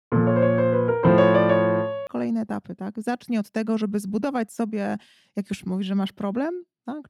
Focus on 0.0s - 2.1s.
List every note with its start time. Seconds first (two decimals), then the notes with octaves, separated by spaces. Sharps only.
0.12 A#2 F3 A4
0.27 C#5
0.36 C5
0.42 C#5
0.58 C5
0.72 B4
0.88 A#4
1.03 A2 F3 C5
1.18 C#5
1.34 D5
1.49 C#5